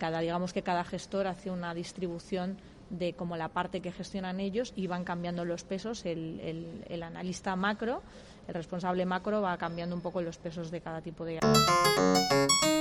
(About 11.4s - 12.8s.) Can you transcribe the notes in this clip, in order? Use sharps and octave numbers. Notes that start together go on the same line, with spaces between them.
D2
E5
F3
G#4
F#2
F#5
C#3
C#6
D#4